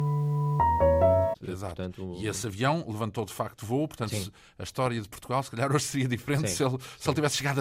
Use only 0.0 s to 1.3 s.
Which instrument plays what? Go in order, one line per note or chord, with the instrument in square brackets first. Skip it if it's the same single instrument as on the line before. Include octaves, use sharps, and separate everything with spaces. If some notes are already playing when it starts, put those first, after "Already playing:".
Already playing: [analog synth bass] D3 [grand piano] B5
[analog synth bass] E2 [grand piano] A#5
[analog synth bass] E2 [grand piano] C#5
[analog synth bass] F#2 [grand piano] E5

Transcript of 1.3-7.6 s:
Exato. Portanto, e esse avião levantou de facto voo, portanto Sim. a história de Portugal se calhar hoje seria diferente se ele, se ele tivesse chegado